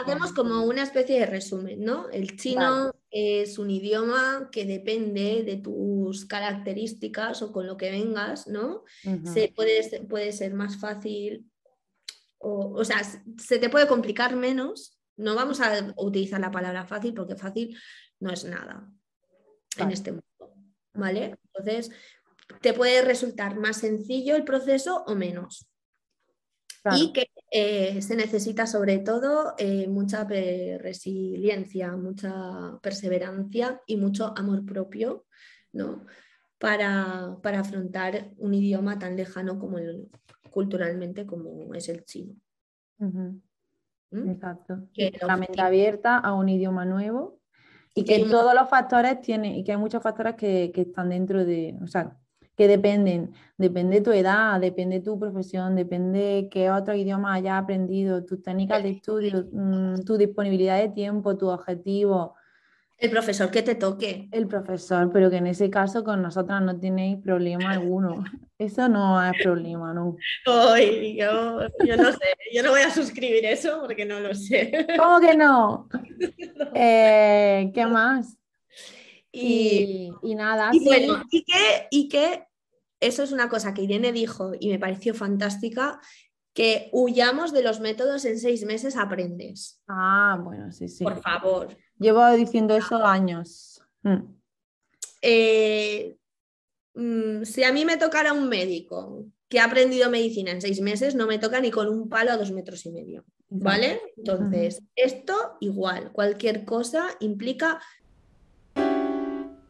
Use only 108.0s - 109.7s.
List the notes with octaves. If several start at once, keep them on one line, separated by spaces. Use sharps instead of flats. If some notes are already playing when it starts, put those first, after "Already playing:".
C#4 D4 E4 F#4 G4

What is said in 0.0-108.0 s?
Hacemos como una especie de resumen, ¿no? El chino es un idioma que depende de tus características o con lo que vengas, ¿no? se puede, puede ser más fácil, o, o sea, se te puede complicar menos. No vamos a utilizar la palabra fácil porque fácil no es nada en este mundo. ¿Vale? Entonces, te puede resultar más sencillo el proceso o menos. Y que Eh, se necesita sobre todo eh, mucha resiliencia, mucha perseverancia y mucho amor propio, ¿no? Para, afrontar un idioma tan lejano como el, culturalmente como es el chino. ¿Mm? Exacto. Que la mente abierta a un idioma nuevo y que, todos los factores tienen, y que hay muchos factores que, que están dentro de, o sea, que dependen, depende tu edad, depende tu profesión, depende qué otro idioma hayas aprendido, tus técnicas de estudio, mm, tu disponibilidad de tiempo, tu objetivo. El profesor que te toque. El profesor, pero que en ese caso con nosotras no tenéis problema alguno. Eso no es problema, ¿no? Ay, yo, no sé, yo no voy a suscribir eso porque no lo sé. ¿Cómo que no? Eh, ¿Qué más? Y, nada. Y bueno, y que, y que eso es una cosa que Irene dijo y me pareció fantástica, que huyamos de los métodos en seis meses aprendes. Ah, bueno, sí, sí. Por favor. Llevo diciendo eso años. Mm. Eh, mm, si a mí me tocara un médico que ha aprendido medicina en seis meses, no me toca ni con un palo a dos metros y medio. ¿Vale? Entonces, esto igual, cualquier cosa implica